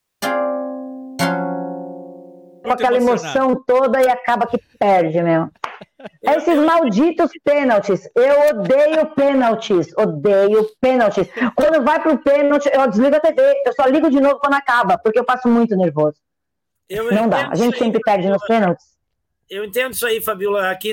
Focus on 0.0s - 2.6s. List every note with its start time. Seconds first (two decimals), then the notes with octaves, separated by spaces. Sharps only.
0.22 C4 F4 G#4 D5
1.19 F3 F#3 C#4 F#4 F5 C6